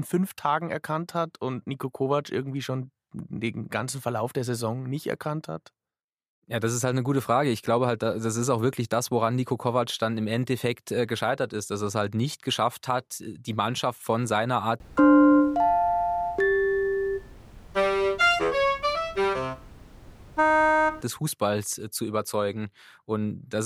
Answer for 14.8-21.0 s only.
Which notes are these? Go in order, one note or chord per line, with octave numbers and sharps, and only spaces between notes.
D4 C5 C6 F6
F5 A5
G4 A6
G3
F5
E2
C#5
D5
E5
G3
C3
D#4